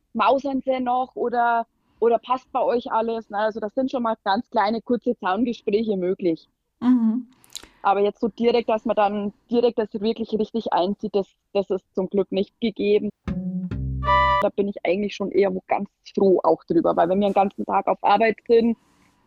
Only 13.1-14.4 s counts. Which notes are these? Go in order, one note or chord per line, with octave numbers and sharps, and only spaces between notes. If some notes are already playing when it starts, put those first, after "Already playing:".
F3 F#3
C2
D5 B5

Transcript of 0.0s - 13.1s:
mausern sie noch oder, oder passt bei euch alles? Na, also das sind schon mal ganz kleine, kurze Zaungespräche möglich. Mhm. Aber jetzt so direkt, dass man dann direkt das wirklich richtig einzieht, das, das ist zum Glück nicht gegeben.